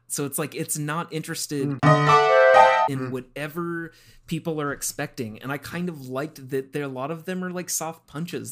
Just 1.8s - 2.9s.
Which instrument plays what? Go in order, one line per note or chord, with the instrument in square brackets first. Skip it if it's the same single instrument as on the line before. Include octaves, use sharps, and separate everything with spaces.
[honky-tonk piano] D3 D#5
[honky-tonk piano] A4 D6 [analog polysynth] E5 F#5
[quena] C5
[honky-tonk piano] D#5 G5 A5